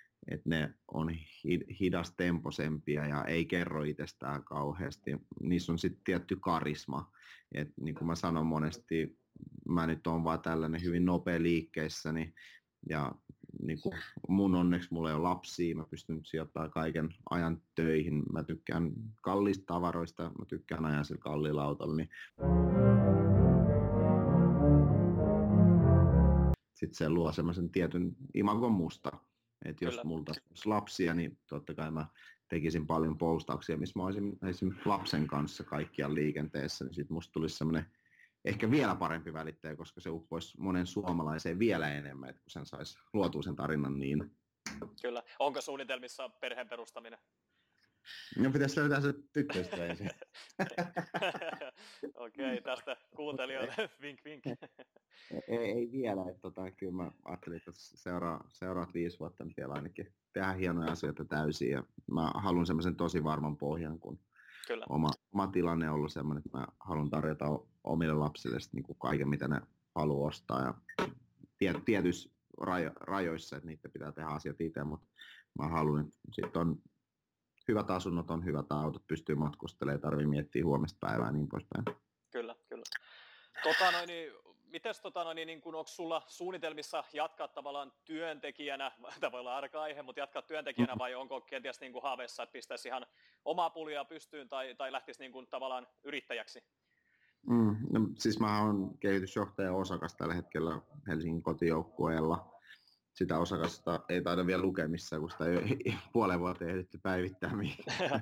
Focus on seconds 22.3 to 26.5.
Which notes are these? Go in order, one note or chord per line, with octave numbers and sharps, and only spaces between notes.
D2 C#3 F3
C2 A#2 G3 C4
G2 E3 G3
C2 C3 F3 A3
G#1 F#2 D3 G3
G#2 D#3 F#3 A#3
D#2 C#3 F3 A#3
D2 D3 F#3
G#1 G#2 F3
D#2 D#3 G#3
G#2 F3 G#3
F2 C3 E3
C#2 C#3 F3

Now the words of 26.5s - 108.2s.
sitten se luo semmoisen tietyn imagon musta. Että jos multa olisi lapsia, niin totta kai mä tekisin paljon postauksia, missä mä olisin esimerkiksi lapsen kanssa kaikkiaan liikenteessä, niin sitten musta tulisi semmoinen ehkä vielä parempi välittäjä, koska se uppoisi monen suomalaiseen vielä enemmän, että kun sen saisi luotua sen tarinan niin. Kyllä. Onko suunnitelmissa perheen perustaminen? No pitäisi löytää se tyttöystävä ensin. Okei, okay, tästä kuuntelijoille vink vink. ei, ei vielä, että tota, kyllä mä ajattelin, että seuraa, seuraat viisi vuotta niin vielä ainakin tehdä hienoja asioita täysin ja mä haluan semmoisen tosi varman pohjan, kun Kyllä. Oma, oma tilanne on ollut semmoinen, että mä haluan tarjota omille lapsille niin kuin kaiken, mitä ne haluaa ostaa ja tiet, tietyissä rajo, rajoissa, että niitä pitää tehdä asiat itse, mutta mä haluan, että sit on hyvät asunnot on hyvät autot, pystyy matkustelemaan, ei tarvitse miettiä huomista päivää ja niin poispäin. Kyllä, kyllä. Tota noin, niin, mites tota noin, niin kun, onko sulla suunnitelmissa jatkaa tavallaan työntekijänä, tämä voi olla arka aihe, mutta jatkaa työntekijänä vai onko kenties niin kuin haaveessa, että pistäisi ihan omaa pulia pystyyn tai, tai lähtisi niin kuin, tavallaan yrittäjäksi? Mm, no, siis mä olen kehitysjohtaja osakas tällä hetkellä Helsingin kotijoukkueella sitä osakasta ei taida vielä lukea missään, kun sitä ei puolen vuoteen ehditty päivittää